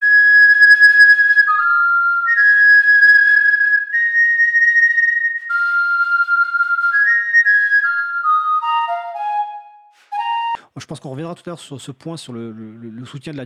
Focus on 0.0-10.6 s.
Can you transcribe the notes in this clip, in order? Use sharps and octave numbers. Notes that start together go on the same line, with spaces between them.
G#6
D#6
F6
A#6
G#6
A#6
F6
F6
G#6
A#6
G#6
F6
D#6
A#5
F5
G#5
G#5
A#5